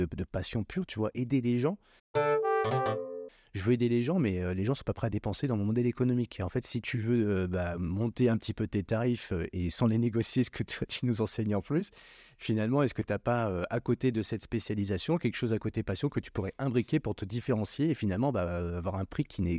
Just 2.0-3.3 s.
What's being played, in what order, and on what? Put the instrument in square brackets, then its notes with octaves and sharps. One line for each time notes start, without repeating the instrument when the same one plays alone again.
[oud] D3 [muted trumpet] A4
[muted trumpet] G4
[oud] A2
[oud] C3 [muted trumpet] G4
[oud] A2